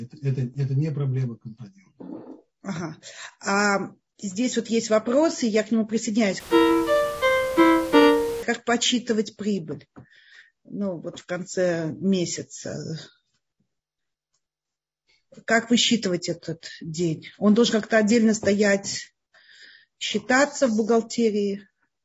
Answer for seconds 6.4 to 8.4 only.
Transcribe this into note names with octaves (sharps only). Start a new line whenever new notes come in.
E4 A#4
D5
C5
E4 C5
D4 A#4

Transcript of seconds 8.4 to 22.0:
Как подсчитывать прибыль? Ну, вот в конце месяца как высчитывать этот день? Он должен как-то отдельно стоять, считаться в бухгалтерии?